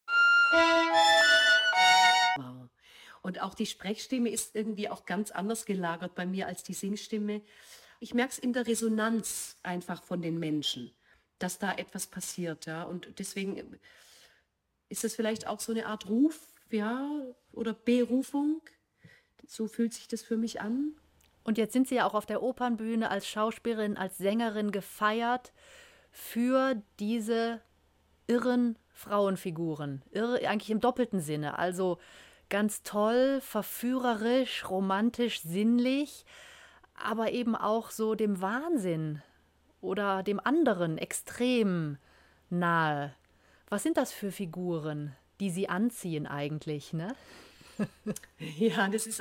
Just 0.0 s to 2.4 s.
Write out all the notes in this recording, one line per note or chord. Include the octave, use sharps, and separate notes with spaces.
F6
E4
E5 G#5 A6
F#6
F#5 A#5 A#6 C#7